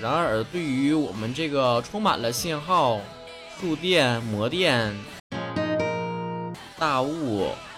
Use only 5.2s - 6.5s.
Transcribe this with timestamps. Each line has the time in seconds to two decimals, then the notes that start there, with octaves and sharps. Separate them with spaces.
5.32 A#2 F3 G#3 C#4
5.56 D#4
5.79 A#4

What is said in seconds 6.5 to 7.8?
大雾、